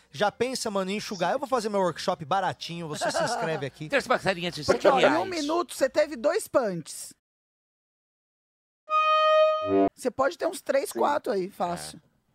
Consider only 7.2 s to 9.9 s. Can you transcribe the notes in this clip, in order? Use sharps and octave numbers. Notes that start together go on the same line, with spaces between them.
D#5
G2